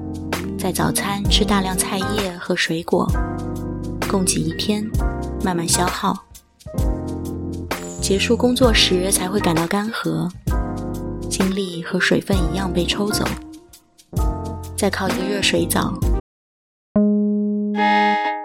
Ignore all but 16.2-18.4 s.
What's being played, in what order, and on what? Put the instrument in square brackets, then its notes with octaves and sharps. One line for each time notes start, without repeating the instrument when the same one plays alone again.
[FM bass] G#3
[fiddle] D#4 G#4